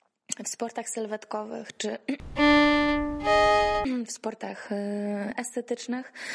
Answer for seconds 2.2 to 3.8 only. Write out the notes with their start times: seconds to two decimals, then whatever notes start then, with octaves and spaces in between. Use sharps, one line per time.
2.37 D4
3.22 G#4 D#5